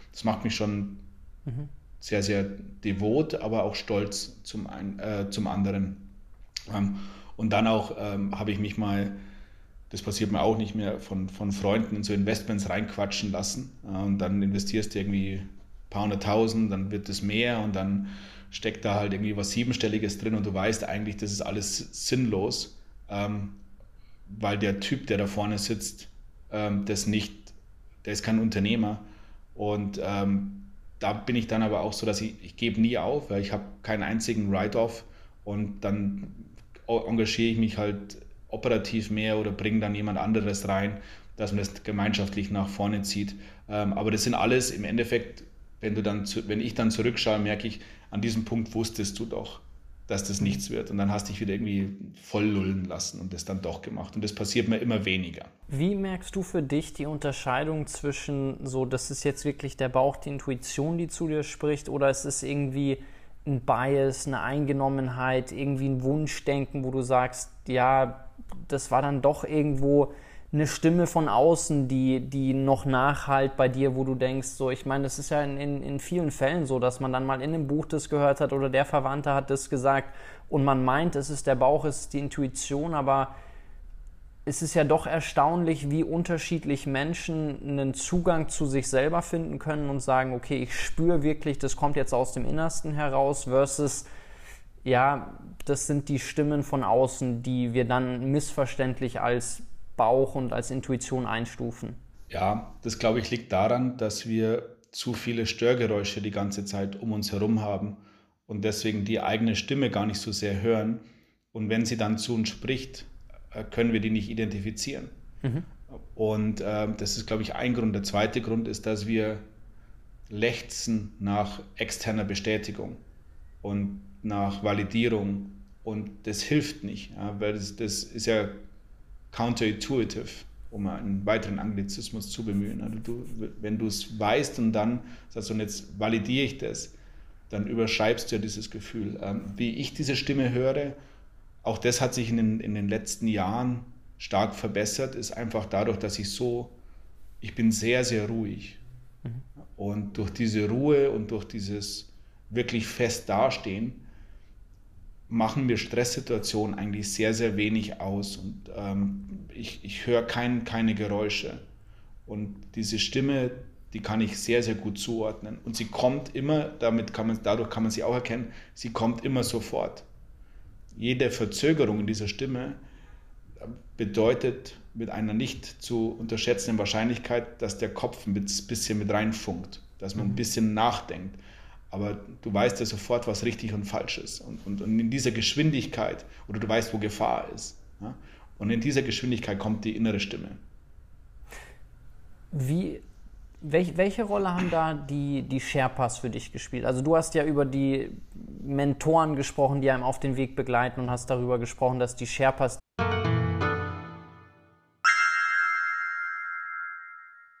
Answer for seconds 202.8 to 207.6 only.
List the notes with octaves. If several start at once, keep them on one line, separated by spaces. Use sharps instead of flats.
F#2 A3 A#3
F#5
A#2 E3
F#2
B3 D4 A4
E6 F6 G6 G#6 A#6 C7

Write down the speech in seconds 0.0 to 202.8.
Das macht mich schon mhm. sehr, sehr devot, aber auch stolz zum, ein, äh, zum anderen. Ähm, und dann auch ähm, habe ich mich mal das passiert mir auch nicht mehr, von, von Freunden in so Investments reinquatschen lassen. Und dann investierst du irgendwie ein paar hunderttausend, dann wird es mehr und dann steckt da halt irgendwie was Siebenstelliges drin und du weißt eigentlich, das ist alles sinnlos, ähm, weil der Typ, der da vorne sitzt, ähm, das nicht, der ist kein Unternehmer. Und ähm, da bin ich dann aber auch so, dass ich, ich gebe nie auf, weil ich habe keinen einzigen Write-off und dann engagiere ich mich halt operativ mehr oder bringe dann jemand anderes rein, dass man das gemeinschaftlich nach vorne zieht. Ähm, aber das sind alles im Endeffekt, wenn du dann, wenn ich dann zurückschaue, merke ich, an diesem Punkt wusstest du doch, dass das nichts wird. Und dann hast dich wieder irgendwie voll lullen lassen und das dann doch gemacht. Und das passiert mir immer weniger. Wie merkst du für dich die Unterscheidung zwischen so, das ist jetzt wirklich der Bauch, die Intuition, die zu dir spricht, oder ist es irgendwie ein Bias, eine Eingenommenheit, irgendwie ein Wunschdenken, wo du sagst, ja, das war dann doch irgendwo eine Stimme von außen, die, die noch nachhalt bei dir, wo du denkst, so, ich meine, das ist ja in, in, in vielen Fällen so, dass man dann mal in einem Buch das gehört hat oder der Verwandte hat das gesagt und man meint, es ist der Bauch, es ist die Intuition, aber es ist ja doch erstaunlich, wie unterschiedlich Menschen einen Zugang zu sich selber finden können und sagen, okay, ich spüre wirklich, das kommt jetzt aus dem Innersten heraus, versus, ja, das sind die Stimmen von außen, die wir dann missverständlich als Bauch und als Intuition einstufen? Ja, das glaube ich liegt daran, dass wir zu viele Störgeräusche die ganze Zeit um uns herum haben und deswegen die eigene Stimme gar nicht so sehr hören. Und wenn sie dann zu uns spricht, äh, können wir die nicht identifizieren. Mhm. Und äh, das ist, glaube ich, ein Grund. Der zweite Grund ist, dass wir lechzen nach externer Bestätigung und nach Validierung. Und das hilft nicht, ja, weil das, das ist ja counterintuitive, um einen weiteren Anglizismus zu bemühen. Also du, wenn du es weißt und dann sagst, und jetzt validiere ich das, dann überschreibst du ja dieses Gefühl. Ähm, wie ich diese Stimme höre, auch das hat sich in den, in den letzten Jahren stark verbessert, ist einfach dadurch, dass ich so, ich bin sehr, sehr ruhig. Mhm. Und durch diese Ruhe und durch dieses wirklich fest dastehen, machen mir Stresssituationen eigentlich sehr, sehr wenig aus und ähm, ich, ich höre kein, keine Geräusche. Und diese Stimme, die kann ich sehr, sehr gut zuordnen. Und sie kommt immer, damit kann man, dadurch kann man sie auch erkennen, sie kommt immer sofort. Jede Verzögerung in dieser Stimme äh, bedeutet mit einer nicht zu unterschätzenden Wahrscheinlichkeit, dass der Kopf ein bisschen mit reinfunkt, dass man ein mhm. bisschen nachdenkt aber du weißt ja sofort, was richtig und falsch ist. Und, und, und in dieser Geschwindigkeit, oder du weißt, wo Gefahr ist. Ja? Und in dieser Geschwindigkeit kommt die innere Stimme. Wie, welch, welche Rolle haben da die, die Sherpas für dich gespielt? Also du hast ja über die Mentoren gesprochen, die einem auf den Weg begleiten und hast darüber gesprochen, dass die Sherpas